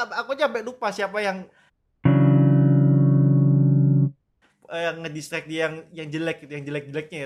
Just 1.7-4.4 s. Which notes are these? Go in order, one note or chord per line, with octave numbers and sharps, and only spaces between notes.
C#3 E3 F#3 D4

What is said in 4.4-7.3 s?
eh, yang ngedistract dia yang yang jelek gitu, yang jelek-jeleknya ya.